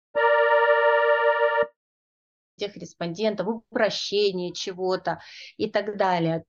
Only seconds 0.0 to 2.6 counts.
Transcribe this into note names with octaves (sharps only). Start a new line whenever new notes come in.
A#4 D5 A#5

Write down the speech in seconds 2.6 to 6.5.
тех респондентов, упрощение чего-то и так далее,